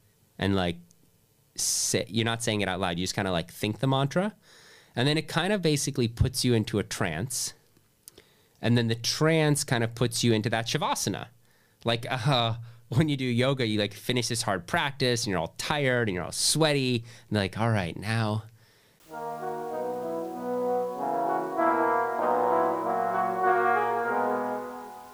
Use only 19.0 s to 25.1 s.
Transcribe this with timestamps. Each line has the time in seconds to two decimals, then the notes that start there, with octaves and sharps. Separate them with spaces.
19.09 D#3 A#3 A#4
19.40 F#4
19.71 B2 F#3 B3 D#4
20.02 E4
20.33 B2 F#3 B3
20.64 F#4
20.95 C#3 E3 A#3
21.26 F#4
21.57 B2 A#3 E4
22.18 A#2 F#3 B3 D#4
22.50 E4
22.81 A#2 F#3 A#3
23.12 F#4
23.43 A#2 A#3 F#4
23.74 G#4
24.05 B2 G#3 B3 A#4